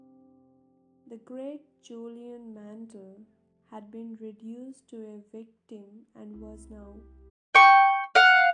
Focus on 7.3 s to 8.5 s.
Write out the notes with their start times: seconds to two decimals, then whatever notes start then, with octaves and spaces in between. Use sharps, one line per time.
7.55 G5 C#6
8.15 F5 F#5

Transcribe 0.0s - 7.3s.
The great Julian Mantle had been reduced to a victim and was now